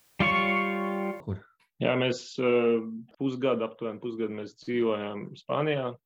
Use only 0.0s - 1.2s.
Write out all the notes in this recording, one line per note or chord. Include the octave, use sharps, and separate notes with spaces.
G3 F4 C#5 C#6